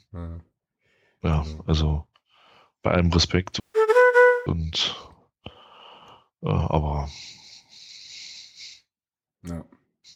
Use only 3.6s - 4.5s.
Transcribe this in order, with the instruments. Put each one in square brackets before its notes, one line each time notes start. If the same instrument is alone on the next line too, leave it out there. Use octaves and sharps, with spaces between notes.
[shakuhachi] A4
A4
B4
B4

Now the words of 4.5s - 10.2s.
und äh, aber ja.